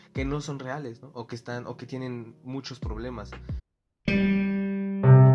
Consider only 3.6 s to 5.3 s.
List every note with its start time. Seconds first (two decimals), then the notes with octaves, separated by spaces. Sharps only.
4.08 G3
5.03 C3